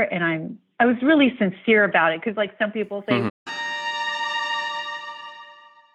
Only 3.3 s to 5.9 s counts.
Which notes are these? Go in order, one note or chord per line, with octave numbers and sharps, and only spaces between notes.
D5 A#5